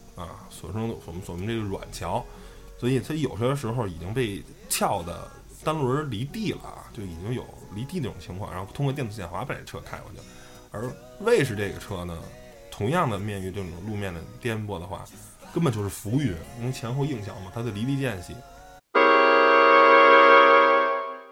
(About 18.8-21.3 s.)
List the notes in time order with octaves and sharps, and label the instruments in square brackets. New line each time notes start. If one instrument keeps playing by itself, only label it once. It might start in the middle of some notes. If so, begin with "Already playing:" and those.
[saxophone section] C4 E4 G4 G#4 A#4 C#5